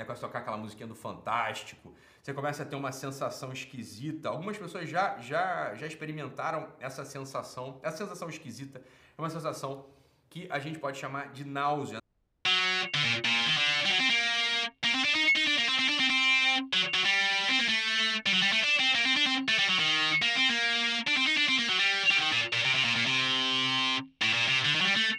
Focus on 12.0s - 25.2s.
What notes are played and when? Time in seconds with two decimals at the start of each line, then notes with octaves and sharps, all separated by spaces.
12.46 F#3
12.94 D3
13.04 A#2
13.25 A#2
13.46 D#3
13.57 D3
13.85 G3
13.89 F#3
13.99 C4
14.09 A#3
14.84 A#3
14.94 C4
15.04 D4
15.15 D#4
15.36 D#4
15.47 D4
15.58 A#3
15.68 C4
15.79 C4
15.89 D4
16.00 C4
16.10 C4
16.73 F#3
16.94 F#3
17.05 G3
17.49 C4
17.59 A#3
17.69 A3
18.26 G3
18.32 F#3
18.42 G3
18.52 A3
18.64 D4
18.80 C4
18.95 A#3
19.05 C4
19.17 D4
19.26 C4
19.48 A3
19.59 G3
19.69 F#3
19.79 D#3
20.22 A#3
20.35 C4
20.49 A#3
21.08 D4
21.17 C4
21.27 D#4
21.37 D4
21.49 C4
21.59 A#3
21.69 F#3
21.79 G3
22.11 G3
22.17 D3
22.22 D#3
22.32 A#2
22.53 A#2
22.65 C3
22.75 C3
22.85 A#2
22.96 A#2
23.07 C3
24.22 A2
24.33 A#2
24.48 C3
24.65 D3
24.75 D#3
24.81 F#3
24.85 G3
24.96 A3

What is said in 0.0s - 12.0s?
começa a tocar aquela musiquinha do Fantástico, você começa a ter uma sensação esquisita. Algumas pessoas já, já, já experimentaram essa sensação. Essa sensação esquisita é uma sensação que a gente pode chamar de náusea.